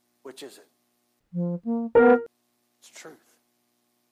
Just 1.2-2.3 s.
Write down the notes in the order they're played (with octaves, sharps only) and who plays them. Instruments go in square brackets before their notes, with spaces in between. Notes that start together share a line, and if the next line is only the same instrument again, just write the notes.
[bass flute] F3
A#3
[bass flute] B3 [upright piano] A#4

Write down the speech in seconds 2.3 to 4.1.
It's truth.